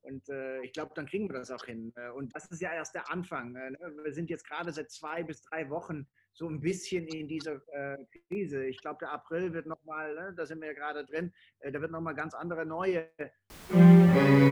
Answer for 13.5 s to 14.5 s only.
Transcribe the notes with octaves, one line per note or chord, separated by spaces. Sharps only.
F3 G3
C#3 B4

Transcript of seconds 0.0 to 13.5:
Und äh, ich glaube, dann kriegen wir das auch hin. Äh, und das ist ja erst der Anfang. Äh, ne? Wir sind jetzt gerade seit zwei bis drei Wochen so ein bisschen in dieser äh, Krise. Ich glaube, der April wird nochmal, ne, da sind wir ja gerade drin, äh, da wird nochmal ganz andere neue